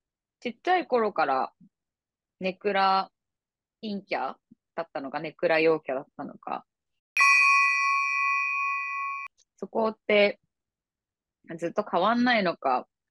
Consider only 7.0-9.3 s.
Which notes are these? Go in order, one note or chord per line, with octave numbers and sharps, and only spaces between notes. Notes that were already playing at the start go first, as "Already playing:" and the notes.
C#6 B6 D7 D#7